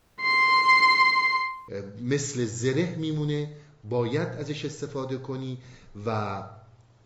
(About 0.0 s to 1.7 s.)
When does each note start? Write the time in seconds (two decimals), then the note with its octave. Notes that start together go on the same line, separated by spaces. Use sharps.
0.22 C6 C7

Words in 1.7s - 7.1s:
مثل زره میمونه باید ازش استفاده کنی و